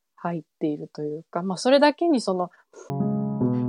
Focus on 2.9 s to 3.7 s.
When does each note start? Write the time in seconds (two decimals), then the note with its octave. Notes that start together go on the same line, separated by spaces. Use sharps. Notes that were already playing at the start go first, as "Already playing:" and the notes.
Already playing: C#3 F#3
3.00 G#3
3.41 B2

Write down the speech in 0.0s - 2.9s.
入っているというか、まあ、それだけにその、